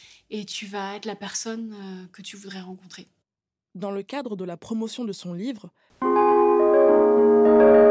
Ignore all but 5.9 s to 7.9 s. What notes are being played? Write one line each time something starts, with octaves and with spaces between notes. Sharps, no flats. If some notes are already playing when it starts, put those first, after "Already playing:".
C4 F4 G#4 C6
G#5
C4 F4 G#4
C4 F4 G#4 D#5
C#5
A#3 D#4 G#4
A#3 D#4 G#4
A#3 D#4 G#4 D#5
C#5
G#4 D#5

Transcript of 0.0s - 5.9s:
et tu vas être la personne que tu voudrais rencontrer. Dans le cadre de la promotion de son livre,